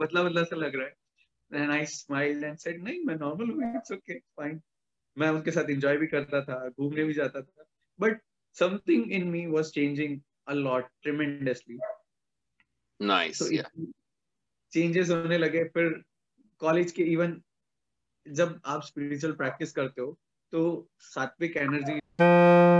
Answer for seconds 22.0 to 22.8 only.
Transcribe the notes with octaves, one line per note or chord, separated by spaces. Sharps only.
F3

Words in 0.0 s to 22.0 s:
बदला बदला सा लग रहा है। And I smiled and said नहीं मैं नॉर्मल हूँ इट्स ओके फाइन मैं उनके साथ एंजॉय भी करता था घूमने भी जाता था। But something in me was changing a lot tremendously nice changes होने लगे फिर कॉलेज के इवन जब आप स्पिरिचुअल प्रैक्टिस करते हो तो सात्विक एनर्जी